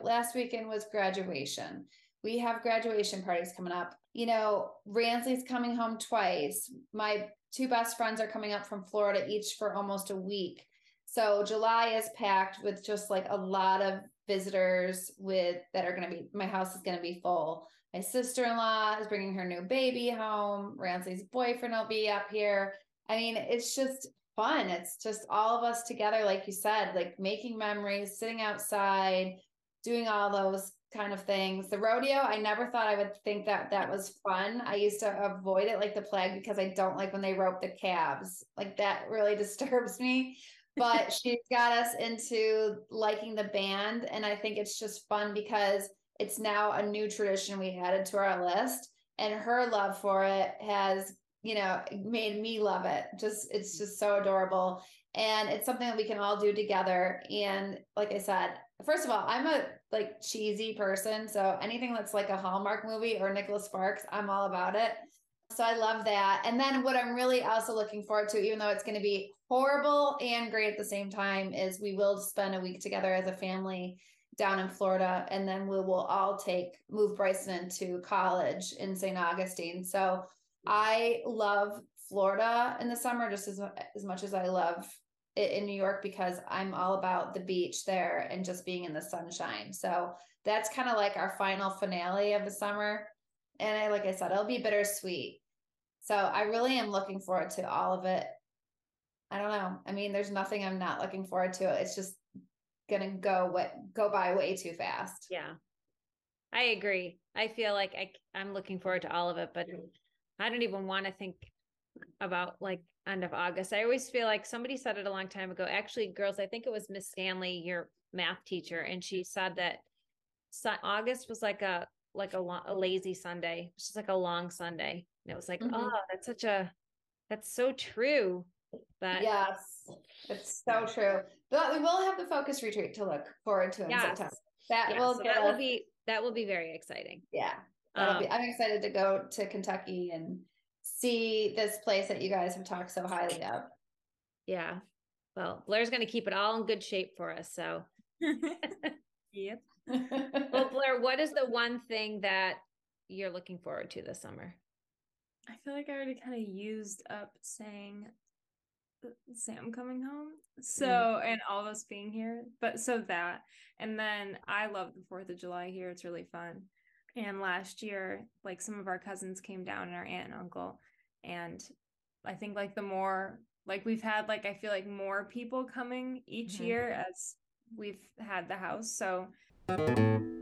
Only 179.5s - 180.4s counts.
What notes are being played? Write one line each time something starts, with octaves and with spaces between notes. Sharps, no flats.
F#3
D#3
B2
A2